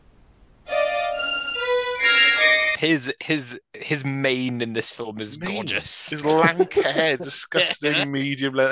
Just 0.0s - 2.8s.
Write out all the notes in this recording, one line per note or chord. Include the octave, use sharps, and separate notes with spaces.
D5 D#5 F5
F6
B4
E6 F6 G#6 A#6 C7 D7
D#5 D6 A#6 C7 C#7